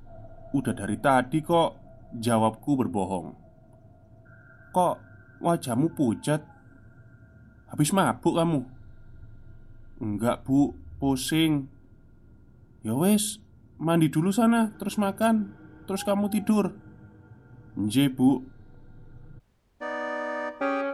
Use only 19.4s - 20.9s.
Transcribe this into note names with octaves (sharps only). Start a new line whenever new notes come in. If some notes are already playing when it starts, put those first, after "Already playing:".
B3 D#4 D5
C#4 G4 G#4 G5